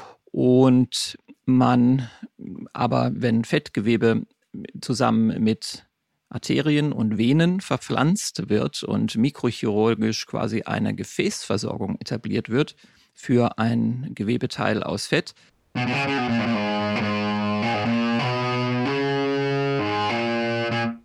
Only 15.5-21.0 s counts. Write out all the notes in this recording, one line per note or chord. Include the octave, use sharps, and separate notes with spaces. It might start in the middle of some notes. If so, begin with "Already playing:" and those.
B2
B2
C#3
C#3
B2
A#2
G#2
A#2
G#2
A#2
G#2
A#2
G#2
A#2
C#3
B2
C#3
G#2
A#2
A#2